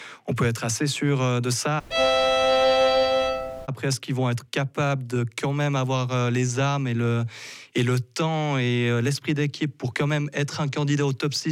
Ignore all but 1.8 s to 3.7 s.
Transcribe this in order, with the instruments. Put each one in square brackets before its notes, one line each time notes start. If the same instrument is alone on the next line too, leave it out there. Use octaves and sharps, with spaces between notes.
[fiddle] C4 E5